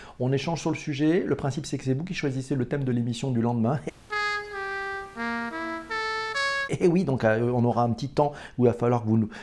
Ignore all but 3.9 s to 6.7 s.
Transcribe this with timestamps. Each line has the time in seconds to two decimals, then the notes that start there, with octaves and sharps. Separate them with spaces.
4.11 G#4
4.53 G4
5.16 A#3
5.51 E4
5.90 A4
6.35 C#5